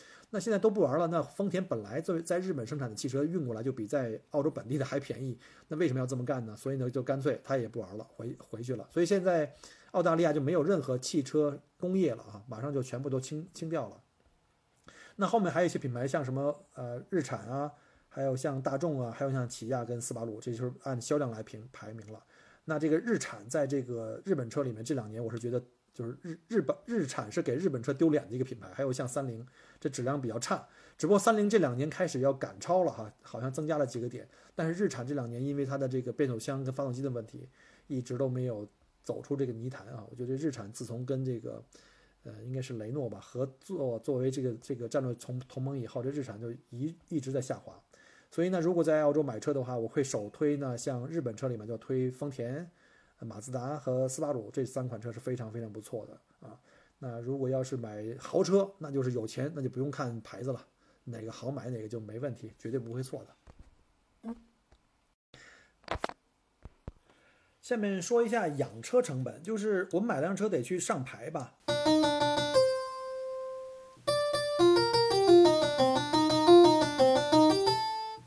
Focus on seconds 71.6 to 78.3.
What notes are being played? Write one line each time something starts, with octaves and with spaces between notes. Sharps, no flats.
D4
D#4
D4
D4
D4
C5
D5
D5
F4
A#4
A#4
G4
F4
D#4
D4
C4
D4
D#4
D#4
F4
D#4
D4
C4
D4
D#4
G4
A4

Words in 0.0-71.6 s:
那现在都不玩了。那丰田本来作为在日本生产的汽车运过来就比在澳洲本地的还便宜，那为什么要这么干呢？所以呢，就干脆他也不玩了，回回去了。所以现在澳大利亚就没有任何汽车工业了啊，马上就全部都清清掉了。那后面还有一些品牌，像什么呃日产啊，还有像大众啊，还有像起亚跟斯巴鲁，这就是按销量来评排名了。那这个日产在这个日本车里面这两年，我是觉得。就是日日本日产是给日本车丢脸的一个品牌，还有像三菱，这质量比较差。只不过三菱这两年开始要赶超了哈，好像增加了几个点。但是日产这两年因为它的这个变速箱跟发动机的问题，一直都没有走出这个泥潭啊。我觉得日产自从跟这个，呃，应该是雷诺吧合作作为这个这个战略从同盟以后，这日产就一一直在下滑。所以呢，如果在澳洲买车的话，我会首推呢，像日本车里面就推丰田。马自达和斯巴鲁这三款车是非常非常不错的啊。那如果要是买豪车，那就是有钱，那就不用看牌子了，哪个好买哪个就没问题，绝对不会错的。下面说一下养车成本，就是我们买辆车得去上牌吧。